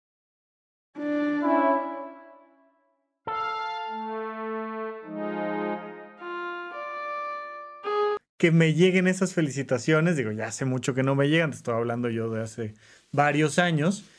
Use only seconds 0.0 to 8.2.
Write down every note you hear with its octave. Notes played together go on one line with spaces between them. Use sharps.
D4
C#4 E4
A4 F5
A3
F3 G#3 D#4
F4
D5
G#4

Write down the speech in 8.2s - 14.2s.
que me lleguen esas felicitaciones. Digo, ya hace mucho que no me llegan, te estoy hablando yo de hace varios años.